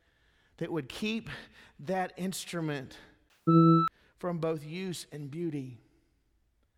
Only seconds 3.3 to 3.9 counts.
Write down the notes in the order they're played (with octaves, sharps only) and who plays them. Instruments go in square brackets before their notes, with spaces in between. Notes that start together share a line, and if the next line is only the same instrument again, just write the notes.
[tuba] E3 [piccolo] E6